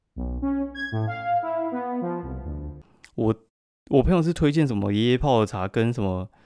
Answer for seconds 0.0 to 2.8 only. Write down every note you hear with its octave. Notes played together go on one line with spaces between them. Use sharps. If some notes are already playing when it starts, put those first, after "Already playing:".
B1
C#4
G#6
A2
F5
E4
B3
F3
C2
D2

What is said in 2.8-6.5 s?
我我朋友是推荐什么爷爷泡的茶跟什么